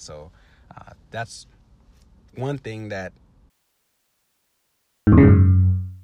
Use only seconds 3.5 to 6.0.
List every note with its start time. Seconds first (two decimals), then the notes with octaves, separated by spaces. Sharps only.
5.07 G#2
5.12 E2
5.18 C#3
5.23 G#2
5.28 F#2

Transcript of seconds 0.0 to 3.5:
So uh, that's one thing that